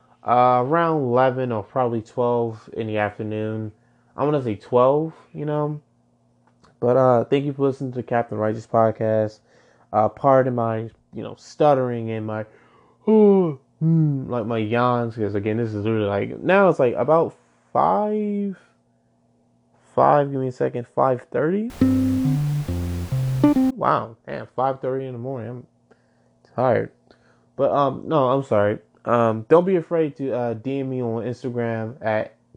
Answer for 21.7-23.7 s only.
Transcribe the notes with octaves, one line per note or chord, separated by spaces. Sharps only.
G2 C4
D3
F2
C3
D4
C4